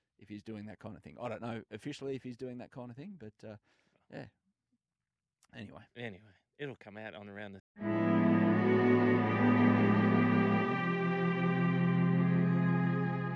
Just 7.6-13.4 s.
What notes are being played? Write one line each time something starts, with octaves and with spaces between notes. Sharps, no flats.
A2 F3 G#3 B3 D4 E4
F#4
G4
C3 F3 G#3 C4
G#4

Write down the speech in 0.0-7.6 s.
if he's doing that kind of thing. I don't know officially if he's doing that kind of thing, but uh, yeah. Anyway, Anyway, it'll come out on around the.